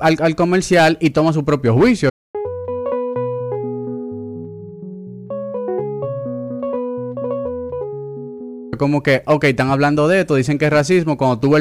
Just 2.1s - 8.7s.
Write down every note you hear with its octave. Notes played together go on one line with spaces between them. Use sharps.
G#4
F#2 B4
B3 B4
C#5
B3 B4
B2 B4
B2
G#4
B3
B3
G#2
E3
F#3
F#3
B2
G#3 C#5
G#3 B4
F#4
C#3 G#4
B2 C#5
B3
B3
C#5
B3 B4
B2
C#5
B3 B4
C#5
E2 B4
C#3 B4
G#4
C#3
B3
B3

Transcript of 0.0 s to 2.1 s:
al- al comercial y toma su propio juicio.